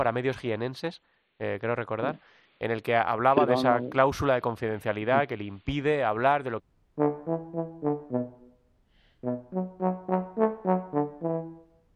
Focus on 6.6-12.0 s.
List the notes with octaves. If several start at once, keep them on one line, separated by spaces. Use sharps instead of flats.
D3
E3
E3
D3
B2
B2
F#3
F#3
F#3
A3
F#3
D3
E3